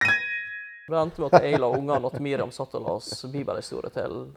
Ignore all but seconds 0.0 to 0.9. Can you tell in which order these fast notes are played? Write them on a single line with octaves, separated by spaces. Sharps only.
A#6 D#7 G#6